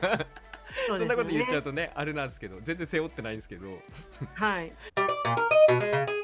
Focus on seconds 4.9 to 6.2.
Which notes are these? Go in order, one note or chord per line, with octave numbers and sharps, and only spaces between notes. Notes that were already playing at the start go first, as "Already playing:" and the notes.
G3
D5
A#2
A#4
D#5
B2
G#3
C#3
G#4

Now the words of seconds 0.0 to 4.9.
そそんなこと言っちゃうととねあれなんですけど全然背負ってないんですけど、はい。